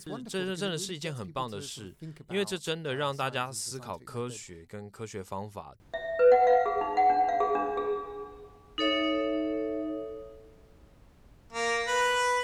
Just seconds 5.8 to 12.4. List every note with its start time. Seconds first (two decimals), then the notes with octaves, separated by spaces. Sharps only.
5.94 E5
6.19 B4
6.32 F#5
6.47 F5
6.66 G#4
6.81 D#4
6.97 F#5
7.10 D4
7.29 F5
7.40 G#4
7.55 D4
7.77 G#4
8.78 D#4 A4 C#5 E5
11.52 A#3
11.87 B4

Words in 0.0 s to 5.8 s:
这这真的是一件很棒的事，因为这真的让大家。思考科学跟科学方法。